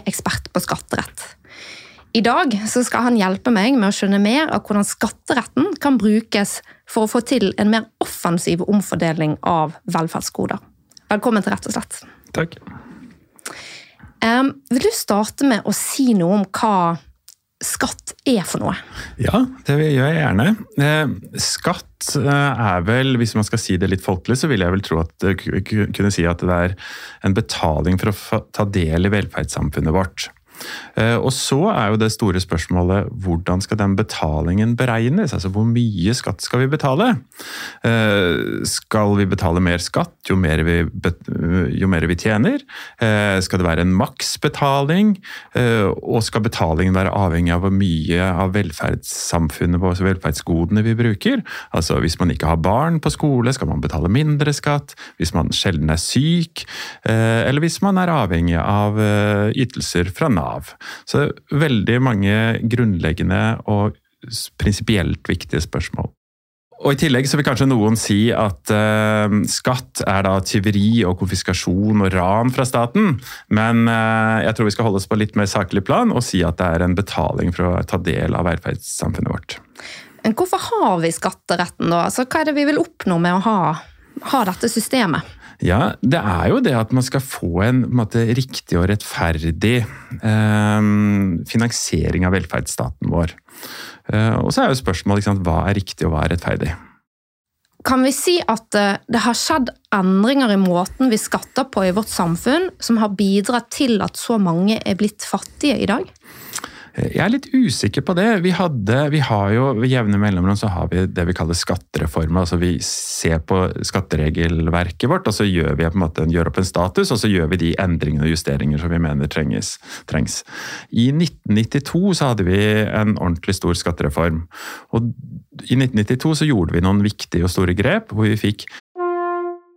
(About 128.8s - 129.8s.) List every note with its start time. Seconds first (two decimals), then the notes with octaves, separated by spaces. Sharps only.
128.97 F4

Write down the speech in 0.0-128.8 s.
ekspert på skatterett. I dag skal han hjelpe meg med å skjønne mer av hvordan skatteretten kan brukes for å få til en mer offensiv omfordeling av velferdsgoder. Velkommen til Rett og slett. Takk. Vil du starte med å si noe om hva skatt er for noe? Ja, det gjør jeg gjerne. Eh, skatt eh, er vel, hvis man skal si det litt folkelig, så vil jeg vel tro at kunne si at det er en betaling for å ta del i velferdssamfunnet vårt. Eh, og så er jo det store spørsmålet hvordan skal den betalingen beregnes? Altså hvor mye skatt skal vi betale? Eh, skal vi betale mer skatt jo mer vi, jo mer vi tjener? Eh, skal det være en maksbetaling? Og skal betalingen være avhengig av hvor mye av velferdssamfunnet altså velferdsgodene vi bruker? Altså hvis man ikke har barn på skole, skal man betale mindre skatt? Hvis man sjelden er syk? Eller hvis man er avhengig av ytelser fra Nav? Nav. Så veldig mange grunnleggende og prinsipielt viktige spørsmål. Og I tillegg så vil kanskje noen si at uh, skatt er da tyveri og konfiskasjon og ran fra staten, men uh, jeg tror vi skal holde oss på litt mer saklig plan og si at det er en betaling for å ta del av velferdssamfunnet vårt. Hvorfor har vi skatteretten, da? Altså, hva er det vi vil oppnå med å ha, ha dette systemet? Ja, det er jo det at man skal få en, en måte, riktig og rettferdig eh, finansiering av velferdsstaten vår. Eh, og så er jo spørsmålet sant, hva er riktig og hva er rettferdig? Kan vi si at eh, det har skjedd endringer i måten vi skatter på i vårt samfunn, som har bidratt til at så mange er blitt fattige i dag? Jeg er litt usikker på det. Vi, hadde, vi har jo Ved jevne mellomrom så har vi det vi kaller skattereformer. altså Vi ser på skatteregelverket vårt, og så gjør vi på en måte, gjør opp en status, og så gjør vi de endringene og justeringer som vi mener trenges, trengs. I 1992 så hadde vi en ordentlig stor skattereform. og i 1992 så gjorde vi noen viktige og store grep, hvor vi fikk